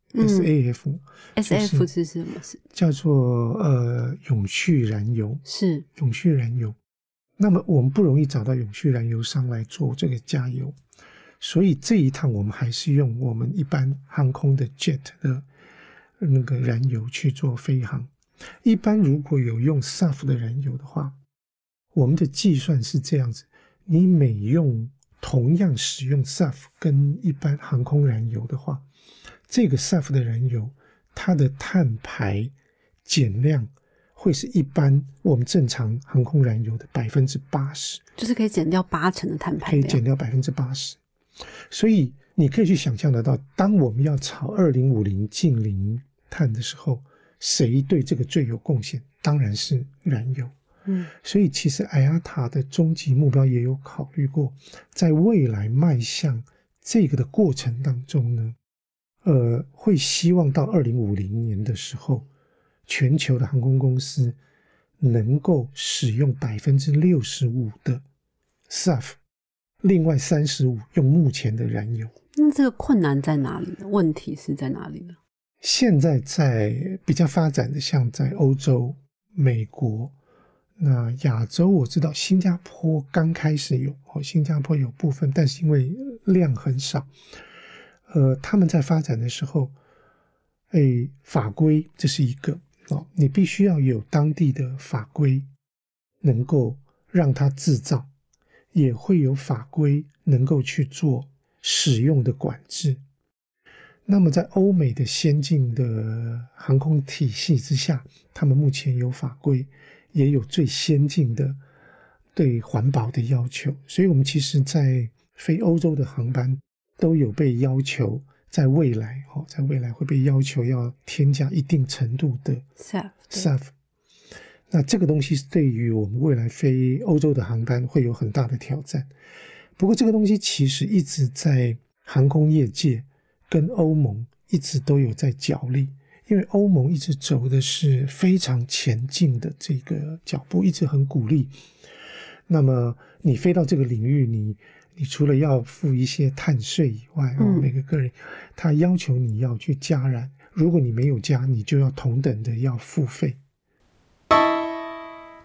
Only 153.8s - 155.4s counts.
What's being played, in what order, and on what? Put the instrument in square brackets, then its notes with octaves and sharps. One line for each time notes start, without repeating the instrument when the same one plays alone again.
[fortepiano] E4 D#5 A5 C#6 E6